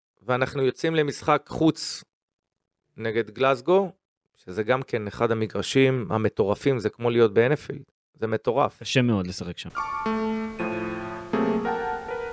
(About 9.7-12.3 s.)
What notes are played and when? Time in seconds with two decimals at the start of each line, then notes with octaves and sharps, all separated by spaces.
9.75 A5 C#6 D6 F6
10.06 A3
10.59 A2 F3 D#7
11.33 C3 F#3 A3 A#3 C4 G#4
11.65 A#4 F#5 G5 A5
12.08 A#4 B4